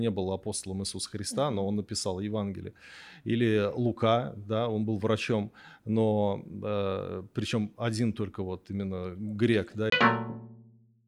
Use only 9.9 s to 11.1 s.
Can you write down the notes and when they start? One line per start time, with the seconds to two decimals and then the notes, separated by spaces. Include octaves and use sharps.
9.92 B4
10.01 A#2 F#3 A3 A#4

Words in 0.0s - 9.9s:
не был апостолом Иисуса Христа, но он написал Евангелие. Или Лука, да, он был врачом, но э, причем один только вот именно грек, да,